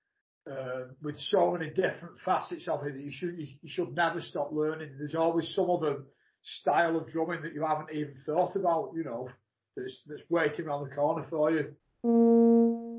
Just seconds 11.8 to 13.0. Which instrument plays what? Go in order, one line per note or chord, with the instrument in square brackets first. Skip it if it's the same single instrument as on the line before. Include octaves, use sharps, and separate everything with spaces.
[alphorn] A#3